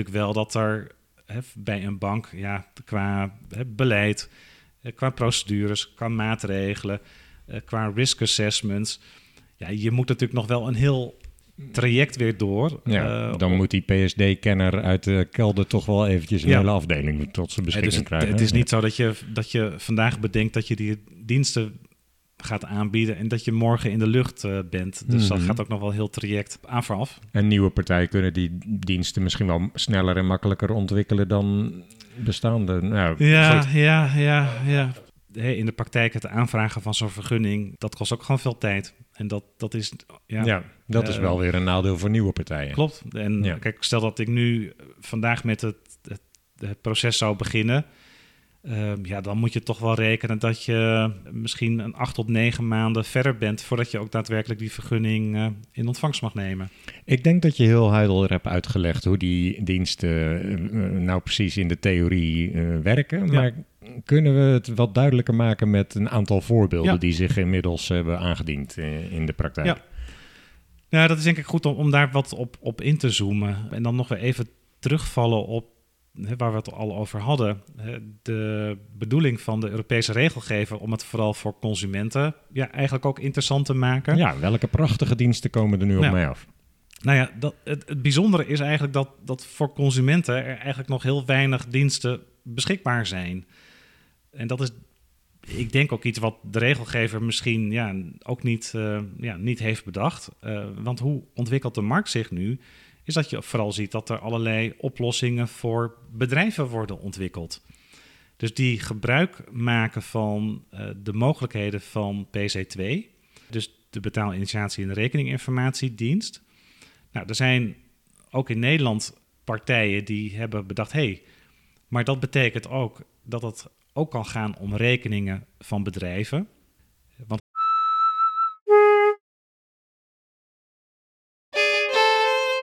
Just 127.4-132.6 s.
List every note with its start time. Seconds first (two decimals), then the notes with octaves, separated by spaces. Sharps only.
127.56 E6
128.67 G#4
131.54 G#4 D5
131.90 A4 C5
132.24 C5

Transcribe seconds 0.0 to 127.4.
natuurlijk wel dat er hè, bij een bank ja, qua hè, beleid, eh, qua procedures, qua maatregelen, eh, qua risk assessments. Ja, je moet natuurlijk nog wel een heel traject weer door. Ja, eh, dan moet die PSD-kenner uit de kelder toch wel eventjes een Ja. hele afdeling tot zijn Ja, beschikking dus het, krijgen. het is Ja. niet zo dat je, dat je vandaag bedenkt dat je die diensten gaat aanbieden en dat je morgen in de lucht eh, bent. Dus Mhm. dat gaat ook nog wel heel traject aan vooraf. En nieuwe partijen kunnen die diensten misschien wel sneller en makkelijker ontwikkelen dan bestaande. Nou, Ja, ja, ja, ja. In de praktijk het aanvragen van zo'n vergunning, dat kost ook gewoon veel tijd. En dat, dat is, ja, Ja, dat is Eh, wel weer een nadeel voor nieuwe partijen. klopt. En Ja. kijk, stel dat ik nu vandaag met het, het, het proces zou beginnen. Ehm, ja, dan moet je toch wel rekenen dat je misschien een acht tot negen maanden verder bent voordat je ook daadwerkelijk die vergunning eh, in ontvangst mag nemen. Ik denk dat je heel helder hebt uitgelegd hoe die diensten eh, eh, nou precies in de theorie werken. Ja. Maar kunnen we het wat duidelijker maken met een aantal voorbeelden Ja. die zich inmiddels hebben aangediend in de praktijk? Ja. Nou, dat is denk ik goed om, om daar wat op, op in te zoomen. En dan nog weer even terugvallen op waar we het al over hadden. De bedoeling van de Europese regelgever om het vooral voor consumenten ja, eigenlijk ook interessant te maken. Ja, welke prachtige diensten komen er nu op Ja. mij af? Nou ja, dat, het, het bijzondere is eigenlijk dat, dat voor consumenten er eigenlijk nog heel weinig diensten beschikbaar zijn. En dat is, ik denk ook iets wat de regelgever misschien ja, ook niet, eh, ja, niet heeft bedacht. Eh, want hoe ontwikkelt de markt zich nu? Is dat je vooral ziet dat er allerlei oplossingen voor bedrijven worden ontwikkeld. Dus die gebruik maken van eh, de mogelijkheden van PC2, dus de betaalinitiatie en rekeninginformatiedienst. Nou, er zijn ook in Nederland partijen die hebben bedacht: hé, hey, maar dat betekent ook dat het ook kan gaan om rekeningen van bedrijven. Want